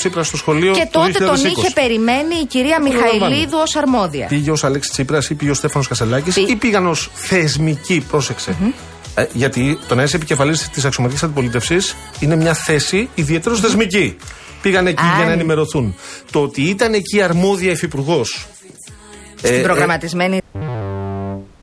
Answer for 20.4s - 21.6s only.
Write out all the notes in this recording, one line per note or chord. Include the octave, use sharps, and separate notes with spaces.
G2
D#3
B2
A2
G2